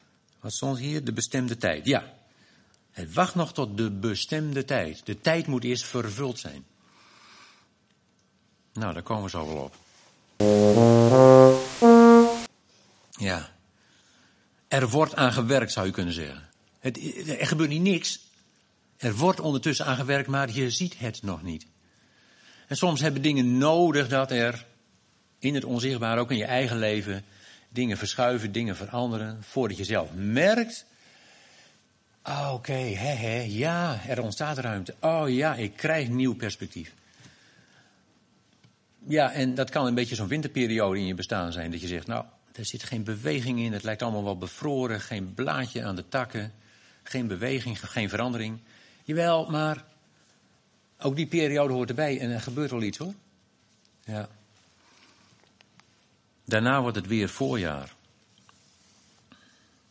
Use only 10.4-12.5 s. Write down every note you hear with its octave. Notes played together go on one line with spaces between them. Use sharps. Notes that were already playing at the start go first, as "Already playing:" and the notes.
Already playing: G#2
A#2
C3
A#3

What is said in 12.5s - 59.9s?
Ja. Er wordt aan gewerkt, zou je kunnen zeggen. Het, er gebeurt niet niks. Er wordt ondertussen aan gewerkt, maar je ziet het nog niet. En soms hebben dingen nodig dat er in het onzichtbare, ook in je eigen leven, dingen verschuiven, dingen veranderen, voordat je zelf merkt. Oh, oké, hè, hè, ja, er ontstaat ruimte. Oh ja, ik krijg nieuw perspectief. Ja, en dat kan een beetje zo'n winterperiode in je bestaan zijn. Dat je zegt, nou, er zit geen beweging in. Het lijkt allemaal wel bevroren. Geen blaadje aan de takken. Geen beweging, geen verandering. Jawel, maar ook die periode hoort erbij en er gebeurt wel iets hoor. Ja. Daarna wordt het weer voorjaar.